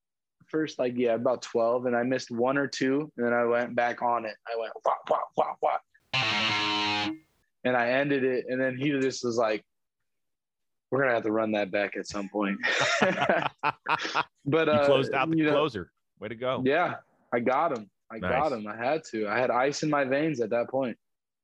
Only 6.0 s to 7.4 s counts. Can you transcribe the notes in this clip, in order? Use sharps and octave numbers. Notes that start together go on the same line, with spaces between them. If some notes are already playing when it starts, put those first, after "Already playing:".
C3
A2
G#2
A2
G#2